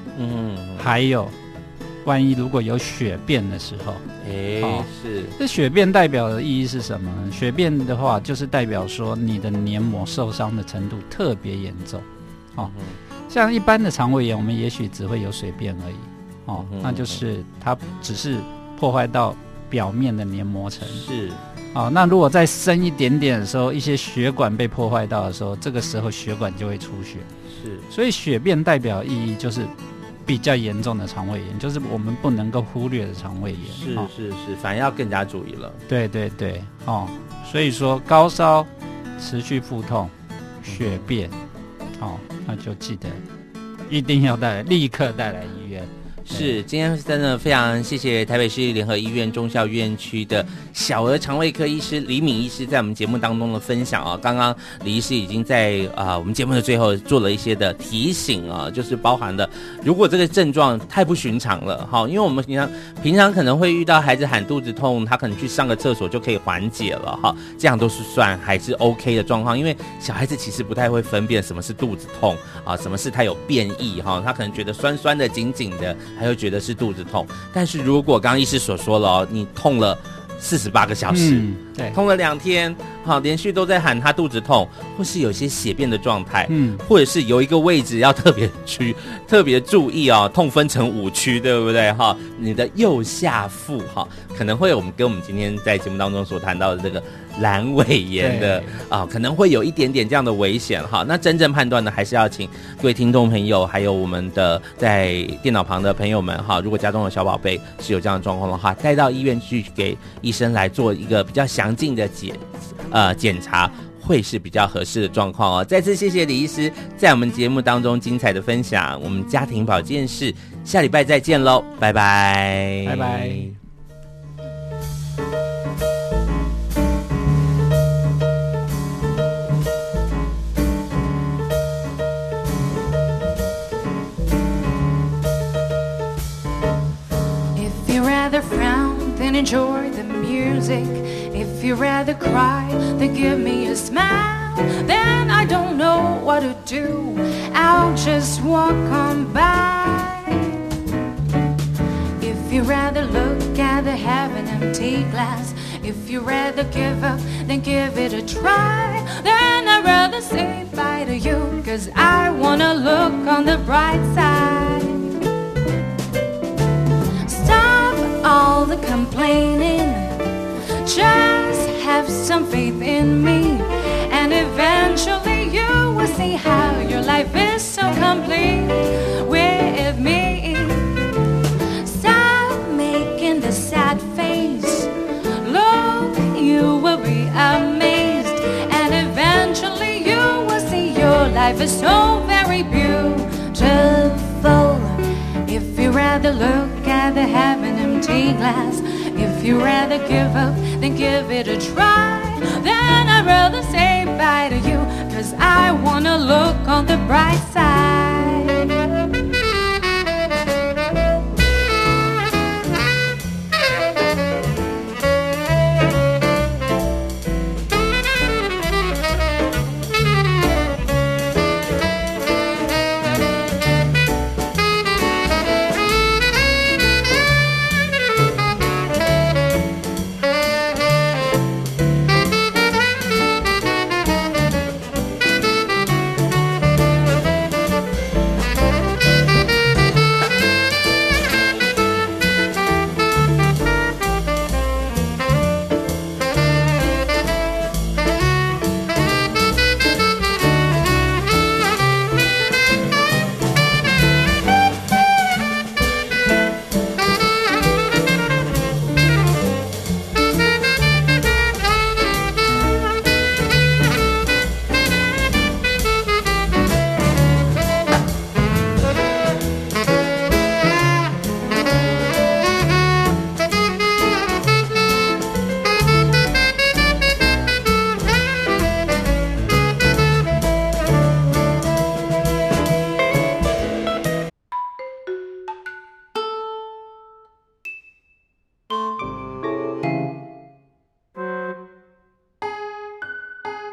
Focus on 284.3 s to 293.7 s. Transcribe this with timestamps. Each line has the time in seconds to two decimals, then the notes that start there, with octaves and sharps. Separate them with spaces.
284.52 B5
284.79 C5
285.07 F#4
285.48 A5
285.66 F#6
286.15 A4
287.65 E7
288.70 A3 C6
288.99 G#1 C3 G3 D6
289.43 E4 G#4 A4 C#5 D6 A#6
289.83 C#3 E3 A3 E5 F5 G#5
291.17 F#3 C5
292.42 G#4
293.02 F#6
293.45 G#4